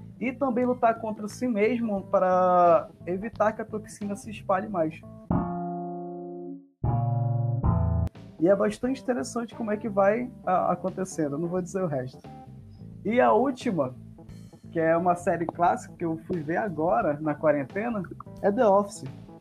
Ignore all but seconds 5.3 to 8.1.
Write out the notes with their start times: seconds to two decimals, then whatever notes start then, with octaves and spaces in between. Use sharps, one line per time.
5.31 F3 C#4
6.84 A#2 C#3
7.63 E2 A2 D3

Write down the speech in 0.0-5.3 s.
e também lutar contra si mesmo para evitar que a toxina se espalhe mais.